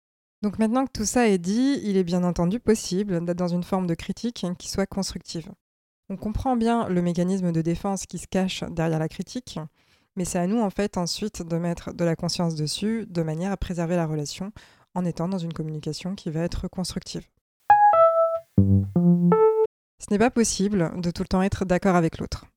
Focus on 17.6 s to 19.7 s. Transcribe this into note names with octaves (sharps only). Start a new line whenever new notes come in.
G#5
E5
G2
F3
A4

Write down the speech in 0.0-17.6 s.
Donc maintenant que tout ça est dit, il est bien entendu possible d'être dans une forme de critique qui soit constructive. On comprend bien le mécanisme de défense qui se cache derrière la critique, mais c'est à nous, en fait, ensuite de mettre de la conscience dessus, de manière à préserver la relation en étant dans une communication qui va être constructive.